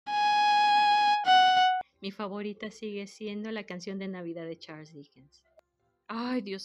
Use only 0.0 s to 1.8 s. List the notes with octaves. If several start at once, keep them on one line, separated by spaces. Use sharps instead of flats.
G#5
F#5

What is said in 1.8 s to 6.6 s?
mi favorita sigue siendo la canción de Navidad de Charles Dickens. Ay, Dios